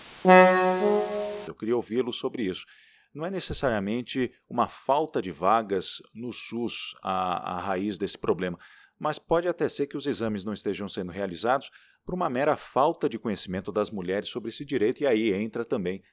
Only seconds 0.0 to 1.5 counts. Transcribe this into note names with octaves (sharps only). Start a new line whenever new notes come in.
F#3
G#3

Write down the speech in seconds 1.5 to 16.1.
Eu queria ouvi-lo sobre isso. Não é necessariamente uma falta de vagas no SUS a, a raiz desse problema, mas pode até ser que os exames não estejam sendo realizados por uma mera falta de conhecimento das mulheres sobre esse direito, e aí entra também